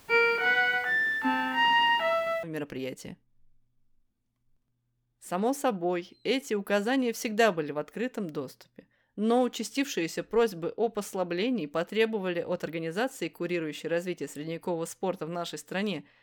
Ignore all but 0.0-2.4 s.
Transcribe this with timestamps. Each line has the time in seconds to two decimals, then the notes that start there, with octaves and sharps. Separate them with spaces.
0.10 A#4 D7
0.40 B4 F#5
0.87 A6
1.24 C4 A5
1.55 A#5
2.03 E5